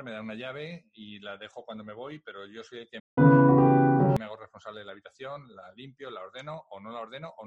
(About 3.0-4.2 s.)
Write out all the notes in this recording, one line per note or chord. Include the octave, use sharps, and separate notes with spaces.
C#3 E3 B3 B4
F#4
G4
C#3 F#3 C#4